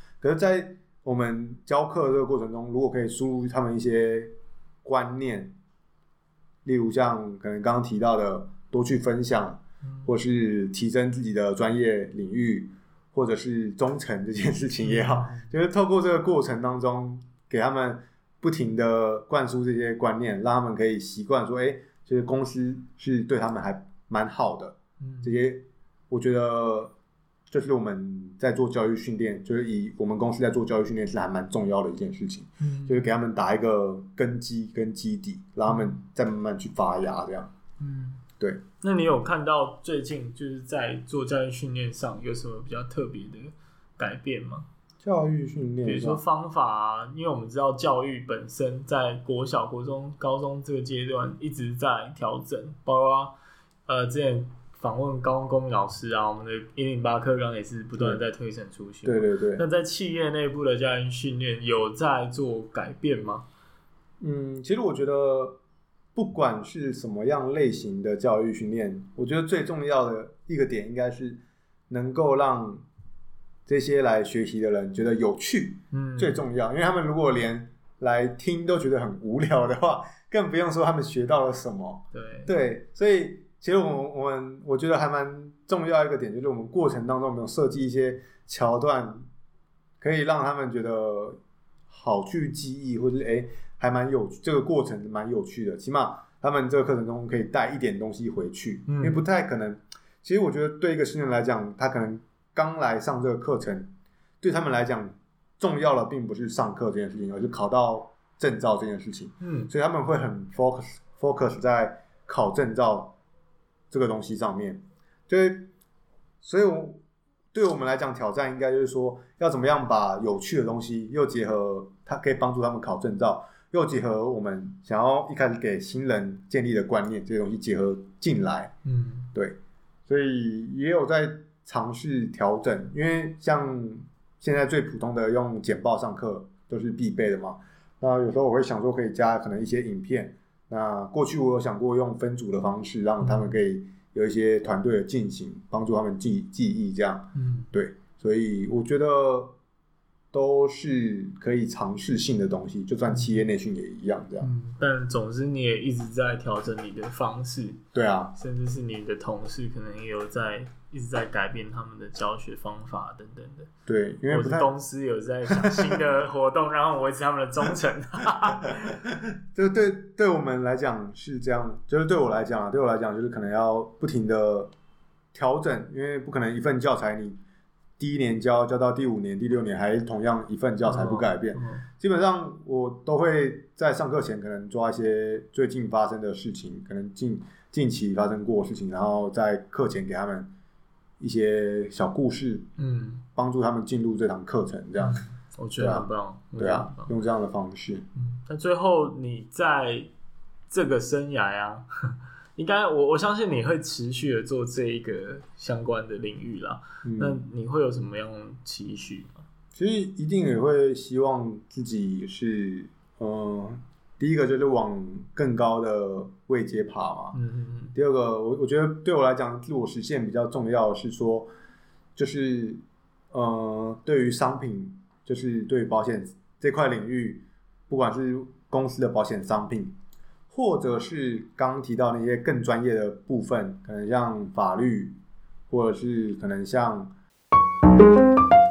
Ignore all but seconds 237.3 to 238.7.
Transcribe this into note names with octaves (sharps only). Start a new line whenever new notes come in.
C#6
B1
G#3
C4
D6
F5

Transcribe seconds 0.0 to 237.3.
可是，在我们教课的这个过程中，如果可以输入他们一些观念，例如像可能刚刚提到的多去分享，或是提升自己的专业领域，或者是忠诚这件事情也好，就是透过这个过程当中，给他们不停的灌输这些观念，让他们可以习惯说，哎，这个公司是对他们还蛮好的。这些我觉得。这是我们在做教育训练，就是以我们公司在做教育训练是还蛮重要的一件事情，嗯，就是给他们打一个根基跟基底，让他们再慢慢去发芽，这样，嗯，对。那你有看到最近就是在做教育训练上有什么比较特别的改变吗？教育训练，比如说方法啊，因为我们知道教育本身在国小、国中、高中这个阶段一直在调整，包括呃之前。访问高中公老师啊，我们的一零八课纲也是不断的在推陈出新。对对对。那在企业内部的教育训练有在做改变吗？嗯，其实我觉得不管是什么样类型的教育训练，我觉得最重要的一个点应该是能够让这些来学习的人觉得有趣，嗯，最重要。因为他们如果连来听都觉得很无聊的话，更不用说他们学到了什么。对对，所以。其实我们我们我觉得还蛮重要一个点，就是我们过程当中有没有设计一些桥段，可以让他们觉得好去记忆，或者是诶还蛮有这个过程蛮有趣的。起码他们这个课程中可以带一点东西回去，嗯、因为不太可能。其实我觉得对一个新人来讲，他可能刚来上这个课程，对他们来讲重要的并不是上课这件事情，而是考到证照这件事情。嗯，所以他们会很 focus focus 在考证照。这个东西上面，对，所以我对我们来讲，挑战应该就是说，要怎么样把有趣的东西又结合，它可以帮助他们考证照，又结合我们想要一开始给新人建立的观念，这些东西结合进来。嗯，对，所以也有在尝试调整，因为像现在最普通的用简报上课都是必备的嘛。那有时候我会想说，可以加可能一些影片。那过去我有想过用分组的方式，让他们可以有一些团队的进行，帮助他们记记忆这样。嗯，对，所以我觉得都是可以尝试性的东西，就算企业内训也一样这样。嗯，但总之你也一直在调整你的方式。对啊，甚至是你的同事可能也有在一直在改变他们的教学方法等等的。对，因为公司有在想新的活动，然后维持他们的忠诚。这对对我们来讲是这样，就是对我来讲啊，对我来讲就是可能要不停的调整，因为不可能一份教材你。第一年教教到第五年、第六年还同样一份教材不改变，基本上我都会在上课前可能抓一些最近发生的事情，可能近近期发生过的事情，然后在课前给他们一些小故事，嗯，帮助他们进入这堂课程，这样我觉得很棒，对啊，用这样的方式。嗯，那最后你在这个生涯啊。应该我我相信你会持续的做这一个相关的领域啦。嗯、那你会有什么样期许吗？其实一定也会希望自己是，嗯、呃，第一个就是往更高的位阶爬嘛。嗯嗯嗯。第二个，我我觉得对我来讲，自我实现比较重要的是说，就是呃，对于商品，就是对于保险这块领域，不管是公司的保险商品。或者是刚刚提到那些更专业的部分，可能像法律，或者是可能像